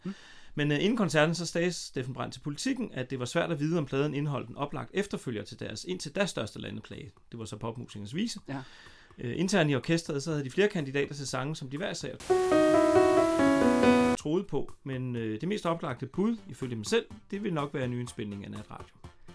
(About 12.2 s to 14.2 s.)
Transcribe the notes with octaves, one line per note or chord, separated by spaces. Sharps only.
F#4
D#4
E4
F#4
E4
C#4
B3
B3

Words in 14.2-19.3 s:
troede på, men øh, det mest oplagte bud, ifølge dem selv, det ville nok være en nyindspilning af natradio.